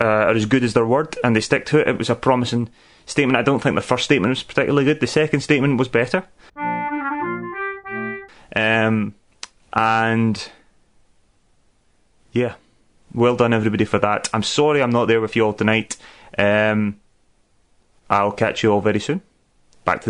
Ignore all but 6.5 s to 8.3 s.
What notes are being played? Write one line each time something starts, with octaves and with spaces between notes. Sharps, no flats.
A#2 F3 A#3 D4
D4
C#4
D4
A#2 F3 A#3 F4
F4
G4
A#2 A3 G4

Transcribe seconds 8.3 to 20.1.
Um, and yeah, well done everybody for that. I'm sorry I'm not there with you all tonight. Um, I'll catch you all very soon. Back to